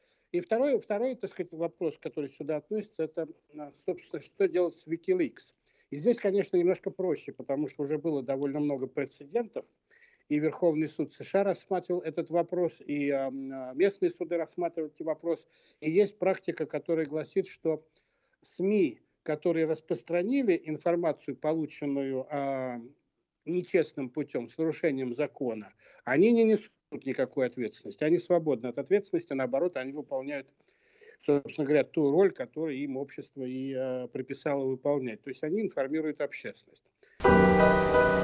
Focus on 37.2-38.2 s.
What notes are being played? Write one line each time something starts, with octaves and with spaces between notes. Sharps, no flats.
F#2 D#3 G4 B4
B4 D#5
B4 D#5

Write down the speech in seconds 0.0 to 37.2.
И второй, второй, так сказать, вопрос, который сюда относится, это, собственно, что делать с Wikileaks. И здесь, конечно, немножко проще, потому что уже было довольно много прецедентов, и Верховный суд США рассматривал этот вопрос, и э, местные суды рассматривают этот вопрос. И есть практика, которая гласит, что СМИ, которые распространили информацию, полученную э, нечестным путем, с нарушением закона, они не несут никакой ответственности. Они свободны от ответственности, наоборот, они выполняют, собственно говоря, ту роль, которую им общество и э, приписало выполнять. То есть они информируют общественность.